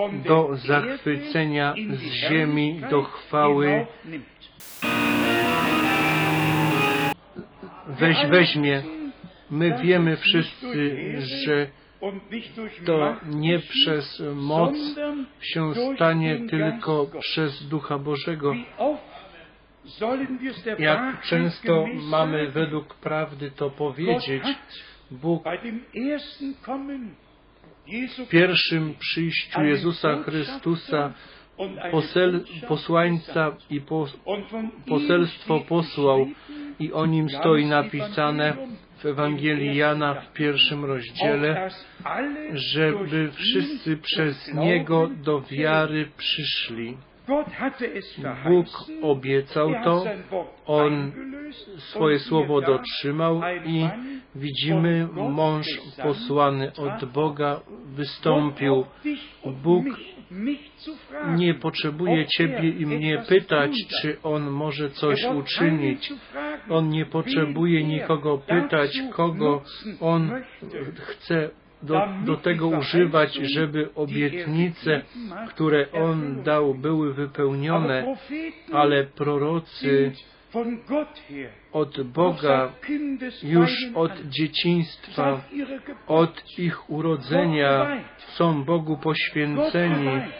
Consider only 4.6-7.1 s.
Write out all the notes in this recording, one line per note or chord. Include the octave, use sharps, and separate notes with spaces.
A#3 D4 D#5
F4 A#4
B3 D#4 E4
A#3 C4 D#4 A4 D#5
A2 D#3 G4 A4 E5 G5
D3 G#4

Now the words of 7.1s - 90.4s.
weź, weźmie. My wiemy wszyscy, że to nie przez moc się stanie, tylko przez Ducha Bożego. Jak często mamy według prawdy to powiedzieć, Bóg w pierwszym przyjściu Jezusa Chrystusa posel, posłańca i po, poselstwo posłał i o nim stoi napisane w Ewangelii Jana w pierwszym rozdziale, żeby wszyscy przez Niego do wiary przyszli. Bóg obiecał er to, On swoje słowo dotrzymał i widzimy, mąż posłany od Boga wystąpił. Bóg Nie potrzebuje Ciebie er i mnie pytać, czy On może Er coś keinen uczynić. On nie potrzebuje er nikogo pytać, kogo On chce do, do tego używać, żeby obietnice, które On dał, były wypełnione, ale prorocy od Boga już od dzieciństwa, od ich urodzenia są Bogu poświęceni,